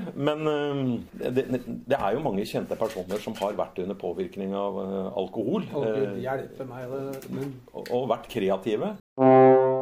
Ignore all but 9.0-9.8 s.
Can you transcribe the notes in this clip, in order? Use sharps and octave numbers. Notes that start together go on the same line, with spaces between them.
C3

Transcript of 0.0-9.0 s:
men det, det er jo mange kjente personer som har vært under påvirkning av øh, alkohol. Og Gud øh, hjelpe meg. Men, og, og vært kreative.